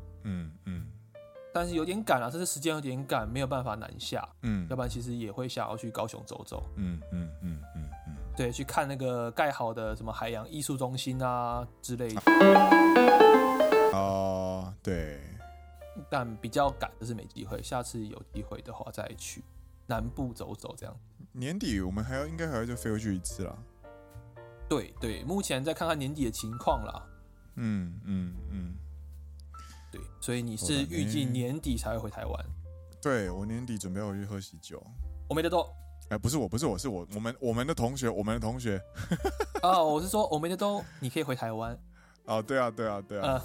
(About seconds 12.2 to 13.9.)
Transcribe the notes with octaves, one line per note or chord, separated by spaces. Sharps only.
E4
G3
G#5
E4
B3
G#5
A4
C4
D#5
A4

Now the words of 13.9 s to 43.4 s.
哦，对。但比较赶，就是没机会。下次有机会的话再去南部走走，这样。年底我们还要应该还要再飞回去一次啦。对对，目前再看看年底的情况啦。嗯嗯嗯，对，所以你是预计年底才会回台湾？对，我年底准备回去喝喜酒，我没得多。哎，不是我，不是我，是我，我们我们的同学，我们的同学。哦，我是说我没得多，你可以回台湾。哦，对啊，对啊，对啊。